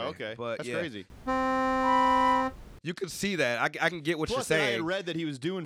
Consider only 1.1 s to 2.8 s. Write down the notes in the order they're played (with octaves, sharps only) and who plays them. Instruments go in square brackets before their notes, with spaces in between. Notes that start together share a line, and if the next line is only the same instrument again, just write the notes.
[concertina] C4
[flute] B5